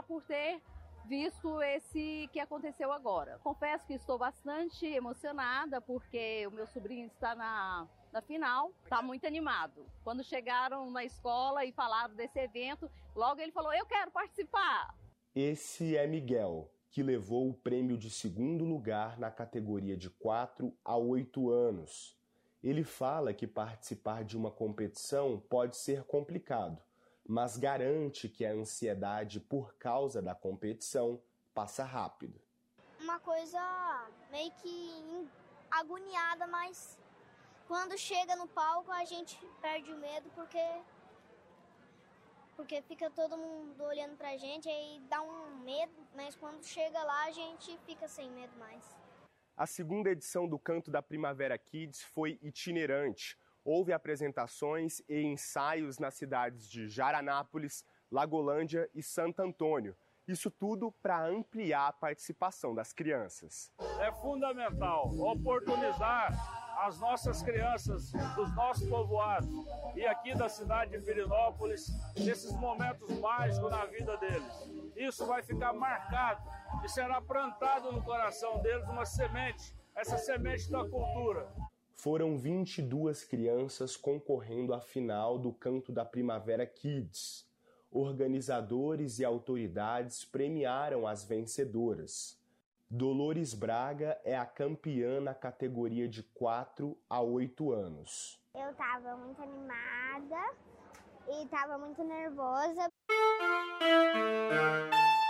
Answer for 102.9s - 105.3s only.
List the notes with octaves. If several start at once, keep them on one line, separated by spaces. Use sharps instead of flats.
A4
F4
E4
A3
D#3
A5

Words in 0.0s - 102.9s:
por ter visto esse que aconteceu agora. Confesso que estou bastante emocionada porque o meu sobrinho está na, na final, está muito animado. Quando chegaram na escola e falaram desse evento, logo ele falou: Eu quero participar. Esse é Miguel, que levou o prêmio de segundo lugar na categoria de 4 a 8 anos. Ele fala que participar de uma competição pode ser complicado, mas garante que a ansiedade por causa da competição passa rápido. Uma coisa meio que agoniada, mas quando chega no palco a gente perde o medo porque porque fica todo mundo olhando pra gente e dá um medo, mas quando chega lá a gente fica sem medo mais. A segunda edição do Canto da Primavera Kids foi itinerante houve apresentações e ensaios nas cidades de Jaranápolis, Lagolândia e Santo Antônio. Isso tudo para ampliar a participação das crianças. É fundamental oportunizar as nossas crianças dos nossos povoados e aqui da cidade de Pirinópolis nesses momentos mágicos na vida deles. Isso vai ficar marcado e será plantado no coração deles uma semente essa semente da cultura. Foram 22 crianças concorrendo à final do Canto da Primavera Kids. Organizadores e autoridades premiaram as vencedoras. Dolores Braga é a campeã na categoria de 4 a 8 anos. Eu estava muito animada e estava muito nervosa